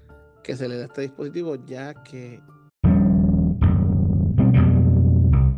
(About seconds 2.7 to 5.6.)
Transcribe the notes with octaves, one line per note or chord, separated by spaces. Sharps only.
D#1 F3 G3 C#4
D#1 F#2
B2 G3 C4
F2 B2 F#3 G3
C2